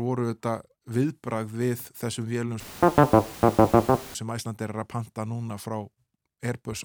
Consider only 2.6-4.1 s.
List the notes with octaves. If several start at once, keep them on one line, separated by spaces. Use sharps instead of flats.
F3
D3
A2
A#2
A2
A#2
C3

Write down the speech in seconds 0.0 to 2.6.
voru þetta viðbrað við þessum vélum